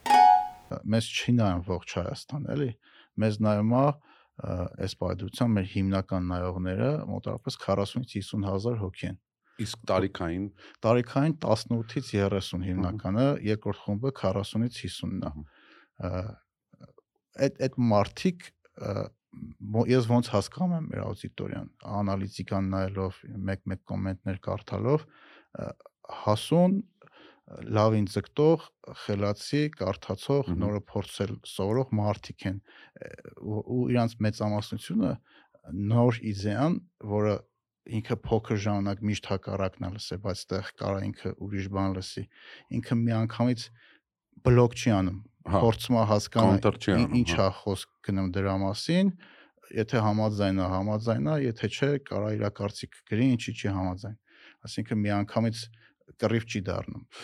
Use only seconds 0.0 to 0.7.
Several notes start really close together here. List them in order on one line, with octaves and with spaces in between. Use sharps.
A#5 G#5 F#5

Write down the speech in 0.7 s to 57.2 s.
մեզ չի նայում ողջ Հայաստան, էլի։ Մեզ նայում է այս բայդրության մեր հիմնական նայողները մոտավորապես 40-ից 50 հազար հոգի են։ Իսկ տարիքային? Տարիքային 18-ից 30 հիմնականը, երկրորդ խումբը 40-ից 50-ն է։ Այդ այդ մարտիկ ես ոնց հասկանում եմ մեր աուդիտորիան, անալիտիկան նայելով, մեկ-մեկ կոմենտներ կարդալով, հասուն լավին ձգտող, խելացի, կարդացող, նորը փորձել սովորող մարդիկ են ու, իրանց մեծամասնությունը նոր իդեան, որը ինքը փոքր ժամանակ միշտ հակառակն է լսել, բայց այդտեղ կարա ինքը ուրիշ բան լսի։ Ինքը միանգամից բլոկ չի անում, Հա, փորձում է հասկանալ ինչ հա։ է խոսք գնում դրա մասին, եթե համաձայնա, համաձայնա, եթե չէ, կարա իր կարծիք գրի, ինչի չի համաձայն։ Այսինքն միանգամից կռիվ չի դառնում,